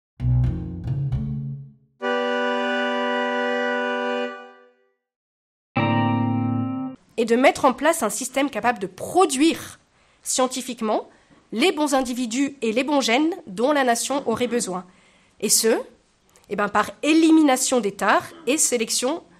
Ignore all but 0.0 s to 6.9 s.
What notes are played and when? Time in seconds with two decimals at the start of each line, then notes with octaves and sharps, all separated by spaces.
0.20 B1
0.44 F2 D#3
0.84 G#2 C#3
1.12 C#3 A3
2.02 B3 G4 B4 D5
5.77 A2 D3 A#3 C4 D5 A#5